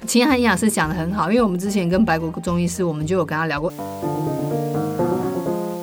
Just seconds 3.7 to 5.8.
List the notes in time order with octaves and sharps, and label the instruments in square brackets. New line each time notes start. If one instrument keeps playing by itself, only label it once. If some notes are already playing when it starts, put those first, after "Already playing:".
Already playing: [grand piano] D3
[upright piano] G2
[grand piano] D3 [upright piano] F3
[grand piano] D#3
[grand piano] C#3 [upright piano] D#4
[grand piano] D3
[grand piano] D3 [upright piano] A#3
[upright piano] G#2 [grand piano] D#3
[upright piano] B2 [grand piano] F3
[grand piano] F#3
[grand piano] F#3 [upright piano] C#4
[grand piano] F3
[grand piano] F3 [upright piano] G#3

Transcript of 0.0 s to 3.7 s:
其实营养师讲的很好，因为我们之前跟白果中医师，我们就有跟他聊过。